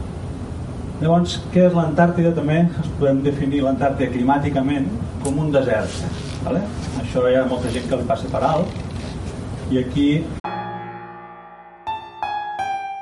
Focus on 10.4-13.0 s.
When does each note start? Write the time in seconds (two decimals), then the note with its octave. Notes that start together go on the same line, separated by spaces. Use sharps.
10.44 A#1 A#2 F#3 G#5
11.87 A5
12.22 G#5
12.59 G5